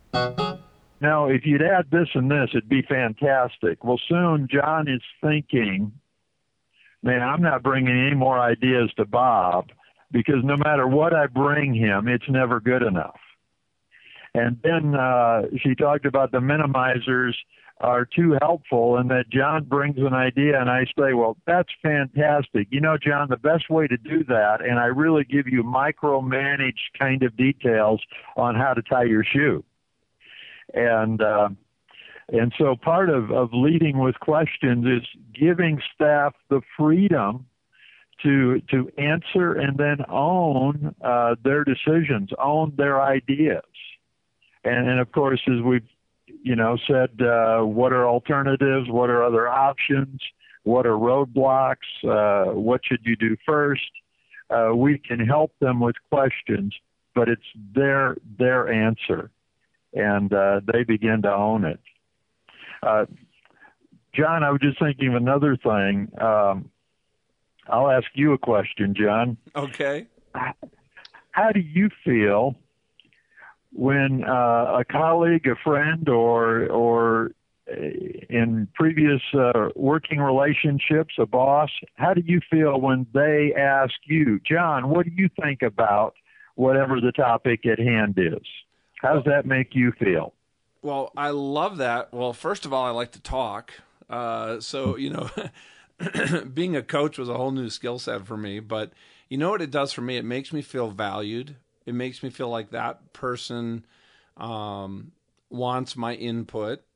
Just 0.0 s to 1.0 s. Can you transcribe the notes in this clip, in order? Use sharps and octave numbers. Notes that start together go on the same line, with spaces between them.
B2 F#4
F#3 G#4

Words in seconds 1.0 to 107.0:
know, if you'd add this and this, it'd be fantastic. Well, soon John is thinking, man, I'm not bringing any more ideas to Bob because no matter what I bring him, it's never good enough. And then uh, she talked about the minimizers are too helpful and that John brings an idea and I say, well, that's fantastic. You know, John, the best way to do that, and I really give you micromanaged kind of details on how to tie your shoe. And, uh, and so part of, of leading with questions is giving staff the freedom to to answer and then own uh, their decisions, own their ideas. And, and of course, as we've you know, said uh, what are alternatives, what are other options, what are roadblocks, uh, what should you do first. Uh, we can help them with questions, but it's their their answer, and uh, they begin to own it. Uh, John, I was just thinking of another thing. Um, I'll ask you a question, John. Okay. How do you feel when uh, a colleague, a friend, or or uh, in previous uh, working relationships, a boss, how do you feel when they ask you, John, what do you think about whatever the topic at hand is? How does that make you feel? Well, I love that. Well, first of all, I like to talk. Uh, so, you know, being a coach was a whole new skill set for me. But you know what it does for me? It makes me feel valued. It makes me feel like that person um, wants my input.